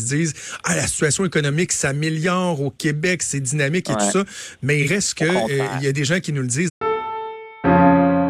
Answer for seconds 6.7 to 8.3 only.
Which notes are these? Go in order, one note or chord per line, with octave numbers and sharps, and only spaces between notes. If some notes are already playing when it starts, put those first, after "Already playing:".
A4
F2 C#3 F3 C#4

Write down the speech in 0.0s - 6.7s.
se disent ah la situation économique s'améliore au Québec, c'est dynamique et tout ça, mais il reste que euh, il y a des gens qui nous le disent